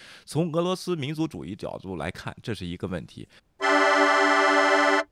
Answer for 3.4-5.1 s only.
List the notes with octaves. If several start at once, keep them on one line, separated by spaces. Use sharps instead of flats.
D4 G4 D5 E5 C6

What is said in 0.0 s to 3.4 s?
从俄罗斯民族主义角度来看，这是一个问题。